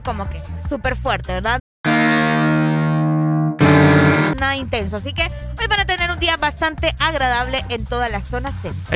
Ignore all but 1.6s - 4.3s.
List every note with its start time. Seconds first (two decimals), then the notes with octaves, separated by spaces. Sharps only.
1.86 D#3 A#3
3.61 F#2 D3 D#3 G3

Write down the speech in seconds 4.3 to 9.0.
Nada intenso. Así que hoy van a tener un día bastante agradable en toda la zona centro.